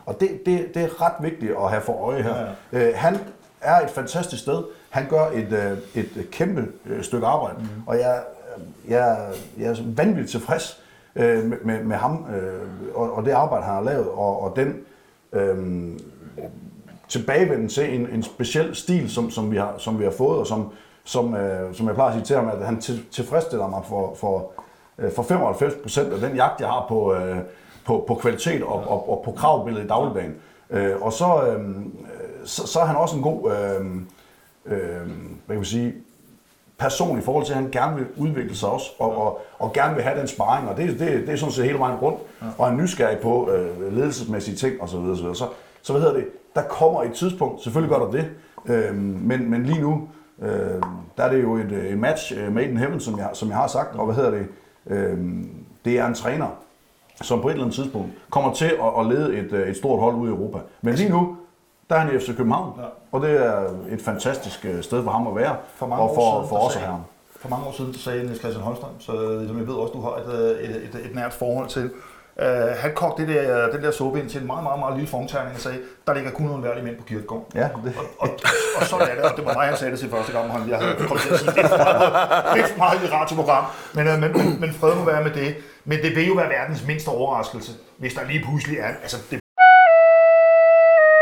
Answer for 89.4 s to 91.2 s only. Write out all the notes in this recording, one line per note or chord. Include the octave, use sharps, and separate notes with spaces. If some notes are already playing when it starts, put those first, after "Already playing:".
F#5
E5
D#5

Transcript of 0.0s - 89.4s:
Og det, det, det er ret vigtigt at have for øje her. Ja, ja. Øh, han er et fantastisk sted. Han gør et, øh, et kæmpe øh, stykke arbejde, mm. og jeg, jeg, jeg er vanvittigt tilfreds øh, med, med, med ham og, og det arbejde, han har lavet, og, og den øh, tilbagevenden til en, en speciel stil, som, som, vi har, som vi har fået, og som, som, øh, som jeg plejer at sige til ham, at han til, tilfredsstiller mig for, for, for 95 procent af den jagt, jeg har på, øh, på, på kvalitet og, og, og på kravbilledet i dagligdagen. Øh, og så, øh, så, så er han også en god øh, øh, hvad kan man sige, person i forhold til, at han gerne vil udvikle sig også, og, og, og gerne vil have den sparring, og det, det, det er sådan set hele vejen rundt, ja. og han er nysgerrig på øh, ledelsesmæssige ting osv. Så, så, så, så hvad hedder det, der kommer et tidspunkt, selvfølgelig gør der det, øh, men, men lige nu, øh, der er det jo et, et match made in heaven, som jeg, som jeg har sagt, og hvad hedder det, øh, det er en træner, som på et eller andet tidspunkt kommer til at, at lede et, et stort hold ude i Europa. Men lige nu, der er han i FC København, ja. og det er et fantastisk øh, sted for ham at være, for mange og for, siden, for os her. For mange år siden sagde Niels Christian Holmstrøm, så som jeg ved også, du har et, øh, et, et, et nært forhold til, Uh, han kogte det der, den der suppe ind til en meget, meget, meget lille formterning og sagde, der ligger kun nogle værdige mænd på kirkegården. Ja, det. Og, og, og sådan er det, og det var mig, han sagde det til første gang, han jeg havde kommet til at sige, det er for meget, det er for meget i et radioprogram. Men, uh, men, men, men fred må være med det. Men det vil jo være verdens mindste overraskelse, hvis der lige pludselig er, altså det